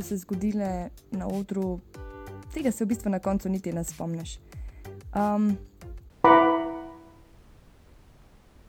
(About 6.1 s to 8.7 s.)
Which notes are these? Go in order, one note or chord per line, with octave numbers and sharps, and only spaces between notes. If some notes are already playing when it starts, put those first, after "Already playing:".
E4 B4 F#5 A#5 B5 D6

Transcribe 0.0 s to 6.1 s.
se zgodile na odru. Tega se v bistvu na koncu niti ne spomniš. Um,